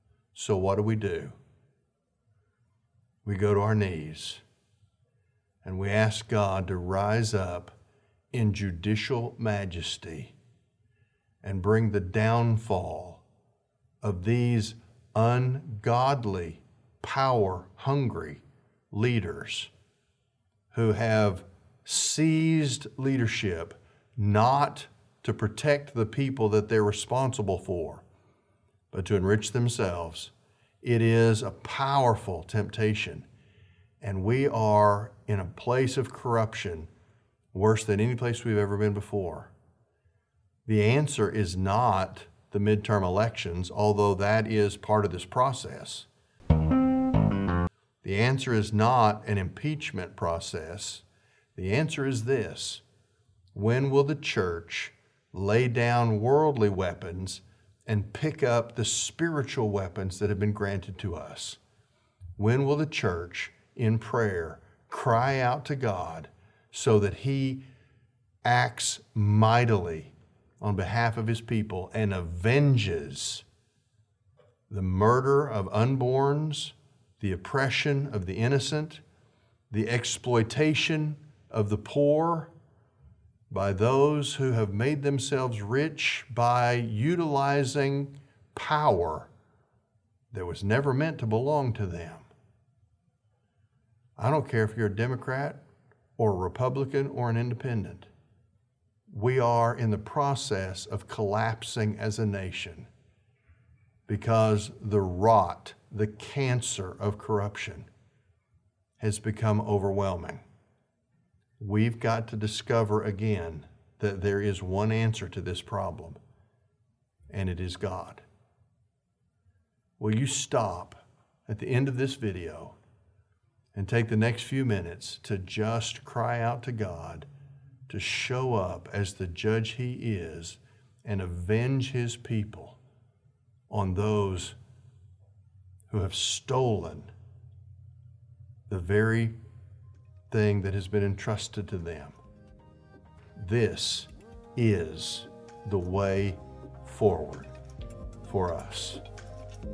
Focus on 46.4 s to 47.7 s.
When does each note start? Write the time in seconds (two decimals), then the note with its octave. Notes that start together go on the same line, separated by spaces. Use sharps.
46.50 D#2
46.71 C4
47.13 G#1
47.30 G2
47.47 F2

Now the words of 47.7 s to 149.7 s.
The answer is not an impeachment process. The answer is this When will the church lay down worldly weapons and pick up the spiritual weapons that have been granted to us? When will the church, in prayer, cry out to God so that He acts mightily on behalf of His people and avenges the murder of unborns, the oppression of the innocent, the exploitation of the poor, by those who have made themselves rich by utilizing power that was never meant to belong to them. I don't care if you're a Democrat or a Republican or an independent. We are in the process of collapsing as a nation because the rot, the cancer of corruption has become overwhelming we've got to discover again that there is one answer to this problem, and it is God. Will you stop at the end of this video and take the next few minutes to just cry out to God to show up as the judge He is and avenge His people on those who have stolen the very thing that has been entrusted to them. This is the way forward for us.